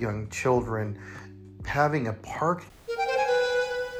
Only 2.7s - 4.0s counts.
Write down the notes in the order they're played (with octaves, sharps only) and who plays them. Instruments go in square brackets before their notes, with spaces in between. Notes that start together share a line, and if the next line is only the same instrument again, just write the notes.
[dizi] A#4
G5
C5
G#5
B4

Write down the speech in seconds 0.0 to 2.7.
young children, having a park